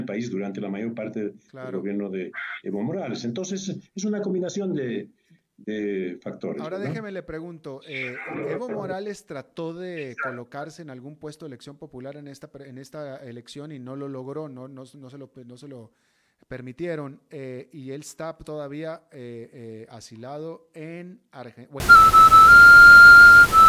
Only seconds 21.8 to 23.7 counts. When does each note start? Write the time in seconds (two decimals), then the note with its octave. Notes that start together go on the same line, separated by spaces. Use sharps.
21.89 F6
21.95 E6
22.13 E6
22.31 E6
22.48 F6
23.53 E6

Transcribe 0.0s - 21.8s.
país durante la mayor parte del gobierno de Evo Morales. Entonces, es una combinación de, factores. Ahora déjeme le pregunto, eh, ¿Evo Morales trató de colocarse en algún puesto de elección popular en esta, en esta elección y no lo logró, no, no, no se, lo, no se lo permitieron eh, y él está todavía asilado en o